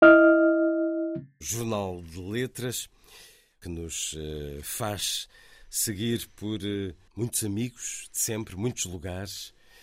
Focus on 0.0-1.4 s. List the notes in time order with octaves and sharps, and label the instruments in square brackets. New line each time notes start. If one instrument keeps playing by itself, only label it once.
[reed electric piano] E4 D#5 F6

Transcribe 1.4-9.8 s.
Jornal de Letras que nos uh, faz seguir por uh, muitos amigos de sempre, muitos lugares,